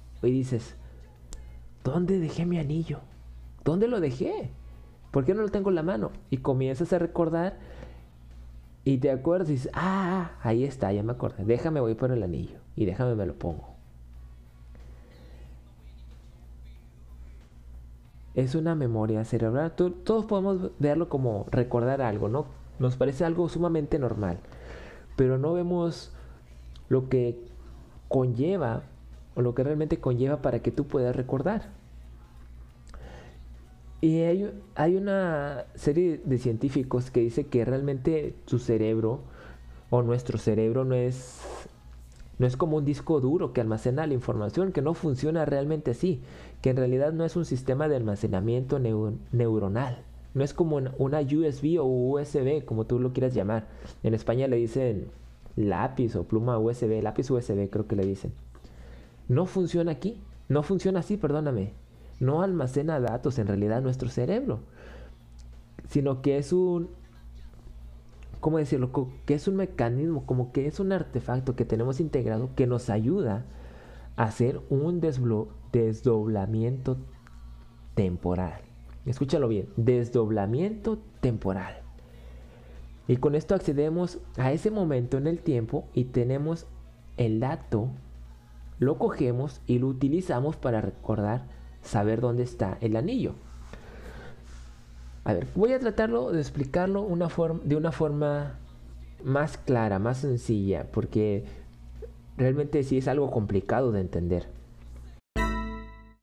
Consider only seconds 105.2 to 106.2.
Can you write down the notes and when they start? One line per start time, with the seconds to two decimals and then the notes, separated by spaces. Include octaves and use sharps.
105.36 G#1 A3 B5 E6 A#6 B6